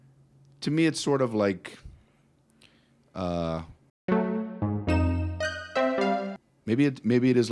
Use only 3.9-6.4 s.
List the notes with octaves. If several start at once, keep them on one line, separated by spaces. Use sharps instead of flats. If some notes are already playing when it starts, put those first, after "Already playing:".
F#3 A3
G#2
F2 D#4 E7
D#5 F#6 G6
C4 C5 E5
G3 F5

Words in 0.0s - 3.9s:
to me it's sort of like uh,